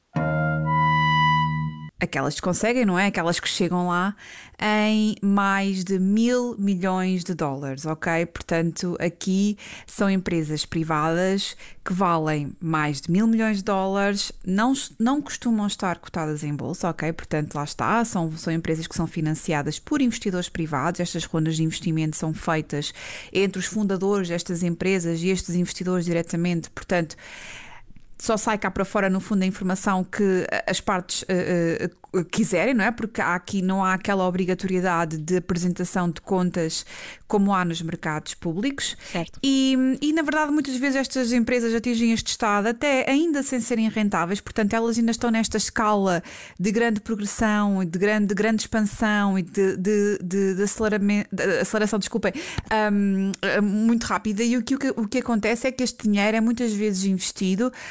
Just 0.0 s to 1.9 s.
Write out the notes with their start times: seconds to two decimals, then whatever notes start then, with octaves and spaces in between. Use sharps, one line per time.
0.16 D#2 F5
0.67 B5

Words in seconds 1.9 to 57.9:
aquelas que conseguem, não é? Aquelas que chegam lá em mais de mil milhões de dólares, ok? Portanto, aqui são empresas privadas que valem mais de mil milhões de dólares, não, não costumam estar cotadas em bolsa, ok? Portanto, lá está, são, são empresas que são financiadas por investidores privados, estas rondas de investimento são feitas entre os fundadores destas empresas e estes investidores diretamente, portanto só sai cá para fora, no fundo, a informação que as partes uh, uh, quiserem, não é? Porque há aqui não há aquela obrigatoriedade de apresentação de contas como há nos mercados públicos. Certo. E, e, na verdade, muitas vezes estas empresas atingem este estado até ainda sem serem rentáveis, portanto, elas ainda estão nesta escala de grande progressão e de grande, de grande expansão e de, de, de, de aceleramento, de aceleração, desculpem, um, muito rápida. E o que, o que acontece é que este dinheiro é muitas vezes investido